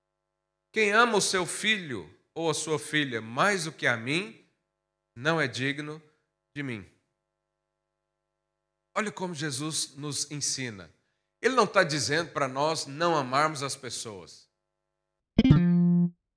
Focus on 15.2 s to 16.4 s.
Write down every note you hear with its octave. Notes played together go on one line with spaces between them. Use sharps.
A3
C4
D3
F3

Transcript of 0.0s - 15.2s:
Quem ama o seu filho ou a sua filha mais do que a mim, não é digno de mim. Olha como Jesus nos ensina. Ele não está dizendo para nós não amarmos as pessoas.